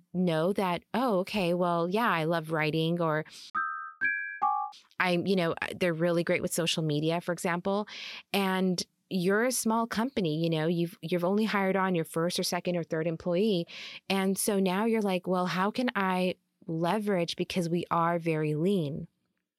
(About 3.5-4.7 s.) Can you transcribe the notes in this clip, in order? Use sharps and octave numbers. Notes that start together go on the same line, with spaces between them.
D#6 E6 G6
G6 G#6 D7
G5 G#5 C#6 D6